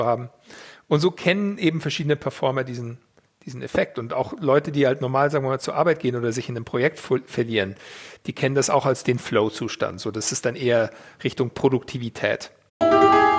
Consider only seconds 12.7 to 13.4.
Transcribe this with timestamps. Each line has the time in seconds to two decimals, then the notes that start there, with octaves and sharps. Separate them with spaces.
12.81 E4
12.91 G4
13.01 G4
13.12 G#4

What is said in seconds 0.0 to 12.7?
haben. Und so kennen eben verschiedene Performer diesen, diesen Effekt. Und auch Leute, die halt normal, sagen wir mal, zur Arbeit gehen oder sich in einem Projekt verlieren, die kennen das auch als den Flow-Zustand. So, das ist dann eher Richtung Produktivität.